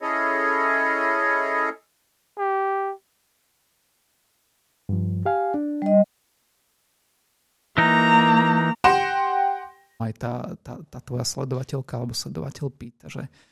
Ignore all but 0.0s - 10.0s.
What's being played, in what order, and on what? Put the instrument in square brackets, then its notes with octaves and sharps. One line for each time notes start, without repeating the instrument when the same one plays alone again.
[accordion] C#4 E4 G#4 A4 C#5 D#5
[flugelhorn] G4
[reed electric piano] G2 F3
G4 F5 G#5
D4
[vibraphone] G3 D#5
[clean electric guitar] E3 D#4 [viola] A#3 A#5
[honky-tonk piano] G4 F#5 G5 C6 A#6 E7